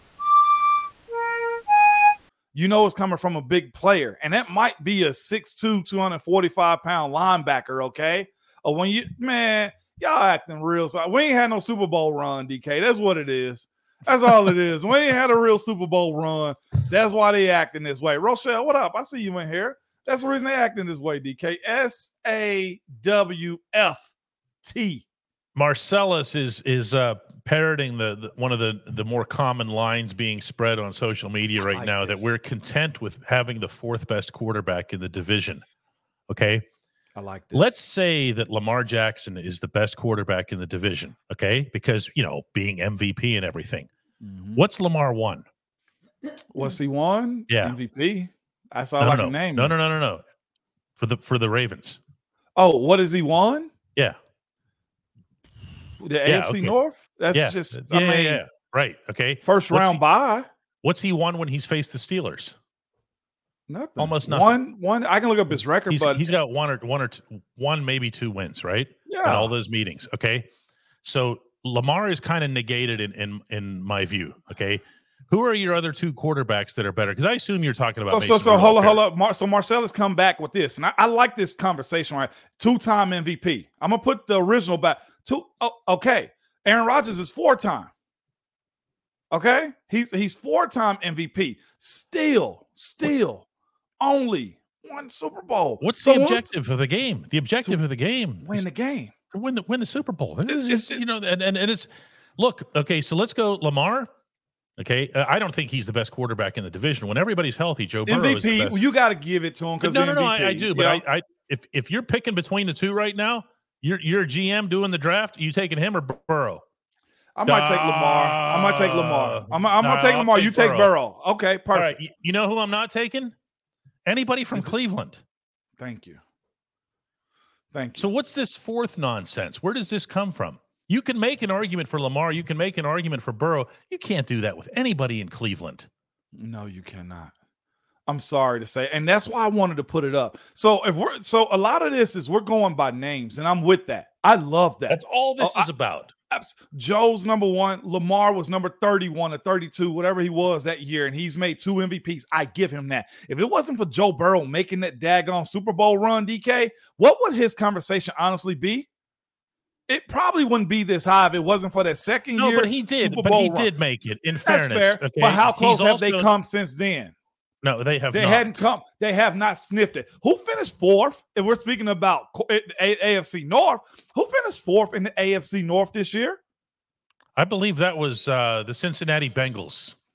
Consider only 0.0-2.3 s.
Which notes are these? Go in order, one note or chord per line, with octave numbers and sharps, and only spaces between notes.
D6
A#4
G#5